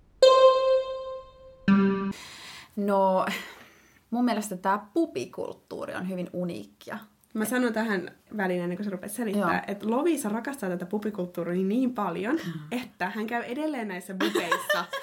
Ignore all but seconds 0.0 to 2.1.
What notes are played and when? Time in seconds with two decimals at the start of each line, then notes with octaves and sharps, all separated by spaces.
0.22 C5
1.68 G3